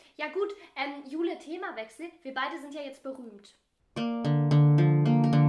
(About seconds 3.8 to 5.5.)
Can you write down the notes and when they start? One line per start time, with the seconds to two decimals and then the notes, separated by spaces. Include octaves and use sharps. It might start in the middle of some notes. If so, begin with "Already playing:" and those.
3.96 A#3 D5
4.25 D3
4.51 D3
4.78 F3
5.05 A#3
5.24 A#4
5.33 D3